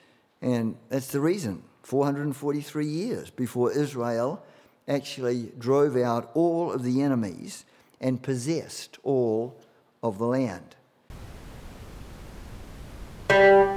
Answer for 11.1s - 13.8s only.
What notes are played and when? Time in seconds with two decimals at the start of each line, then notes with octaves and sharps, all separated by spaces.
13.30 G3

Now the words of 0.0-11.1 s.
And that's the reason 443 years before Israel actually drove out all of the enemies and possessed all of the land.